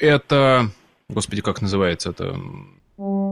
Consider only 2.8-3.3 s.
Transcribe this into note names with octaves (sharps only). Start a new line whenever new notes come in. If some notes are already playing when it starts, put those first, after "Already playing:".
G3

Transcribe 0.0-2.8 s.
это, господи, как называется это?